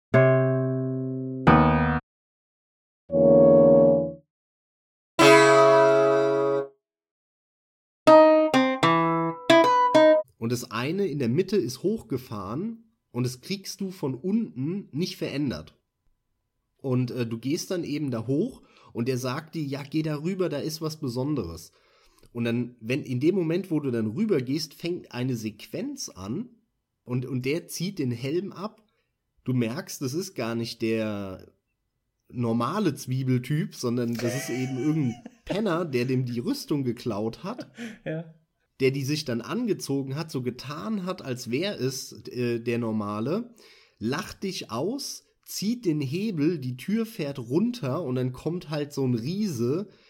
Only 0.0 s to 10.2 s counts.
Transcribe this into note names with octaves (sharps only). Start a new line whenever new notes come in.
C3 C5 C#5
D#2 B3
E2 D3 E3 A#3 C#5
C#3 E4
D#4
C4
E3
E4
B4
D#4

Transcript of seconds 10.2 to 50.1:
Und das eine in der Mitte ist hochgefahren und das kriegst du von unten nicht verändert. Und äh, du gehst dann eben da hoch und der sagt dir, ja, geh da rüber, da ist was Besonderes. Und dann, wenn in dem Moment, wo du dann rüber gehst, fängt eine Sequenz an, und, und der zieht den Helm ab. Du merkst, das ist gar nicht der normale Zwiebeltyp, sondern das ist eben irgendein Penner, der dem die Rüstung geklaut hat. Ja. Der die sich dann angezogen hat, so getan hat, als wäre es äh, der normale, lacht dich aus, zieht den Hebel, die Tür fährt runter und dann kommt halt so ein Riese,